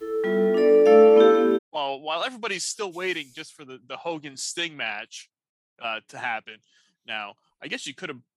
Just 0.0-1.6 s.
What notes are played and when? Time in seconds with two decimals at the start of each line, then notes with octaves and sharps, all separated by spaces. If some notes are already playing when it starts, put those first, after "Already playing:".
Already playing: E4 A4
0.24 G3 B3 F4 A4 E5
0.54 D4 A4 D5
0.86 A3 E4 A4 D5 F5
1.16 B3 E4 G4